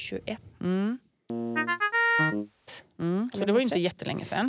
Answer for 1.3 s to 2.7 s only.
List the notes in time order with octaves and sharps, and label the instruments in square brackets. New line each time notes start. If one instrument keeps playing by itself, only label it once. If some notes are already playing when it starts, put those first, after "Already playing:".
Already playing: [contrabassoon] A#2
[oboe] D#4
F4
G#4
A#4
[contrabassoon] D#3
G#2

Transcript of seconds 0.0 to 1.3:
Mm.